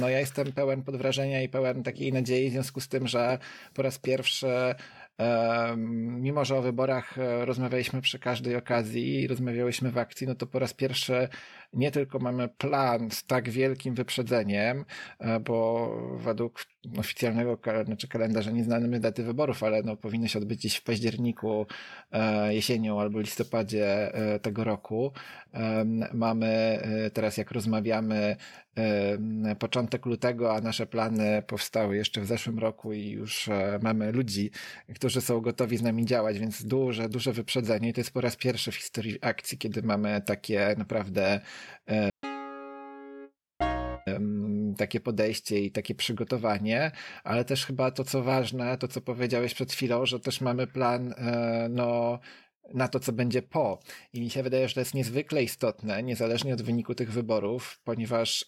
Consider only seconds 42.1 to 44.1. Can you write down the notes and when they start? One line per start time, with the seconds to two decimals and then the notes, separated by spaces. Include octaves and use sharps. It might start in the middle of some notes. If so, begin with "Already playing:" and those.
42.23 C#4 G#4
43.60 B1 D#4 C#5 F5